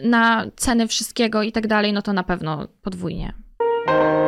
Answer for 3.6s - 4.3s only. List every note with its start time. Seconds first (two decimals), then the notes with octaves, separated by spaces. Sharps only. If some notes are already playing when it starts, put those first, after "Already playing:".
Already playing: A#4
3.88 D#3 C5
4.01 C5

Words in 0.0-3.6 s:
na ceny wszystkiego i tak dalej, no to na pewno podwójnie.